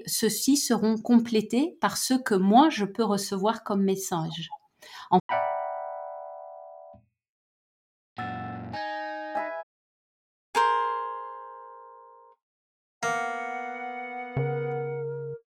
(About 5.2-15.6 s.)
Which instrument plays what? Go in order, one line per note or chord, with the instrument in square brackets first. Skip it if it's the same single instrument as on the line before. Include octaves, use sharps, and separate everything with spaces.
[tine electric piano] D5 E5 F#5 G5 A#5 B5
[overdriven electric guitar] F#2 A#2 [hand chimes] F#5 E6 A6
[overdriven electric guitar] D#4 [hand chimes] G#5 G#6
[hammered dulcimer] B4 E5 G#5
[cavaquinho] G#4 A#4 C5
[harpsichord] A#3 [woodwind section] B3 F#5
[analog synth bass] C#3 [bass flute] A#4